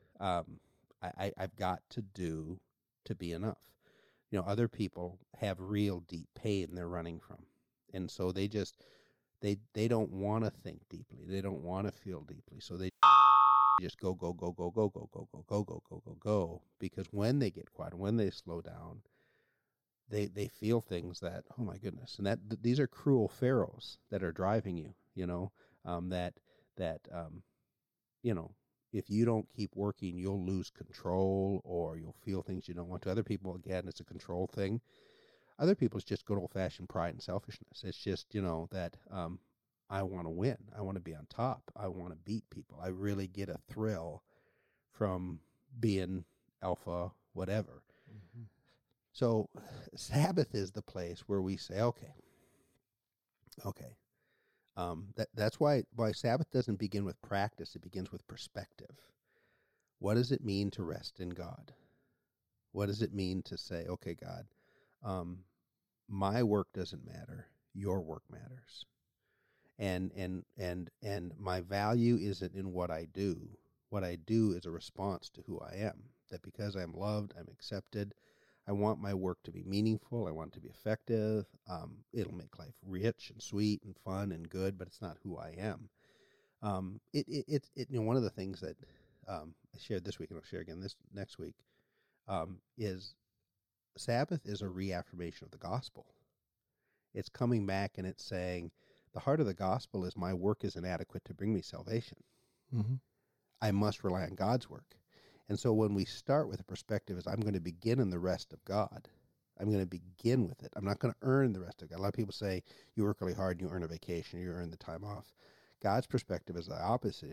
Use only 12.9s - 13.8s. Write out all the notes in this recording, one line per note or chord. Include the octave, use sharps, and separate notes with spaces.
A5 A#5 C#6 D#6 E6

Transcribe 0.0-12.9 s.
Um, I, I I've got to do to be enough. You know, other people have real deep pain they're running from, and so they just they they don't want to think deeply they don't want to feel deeply so they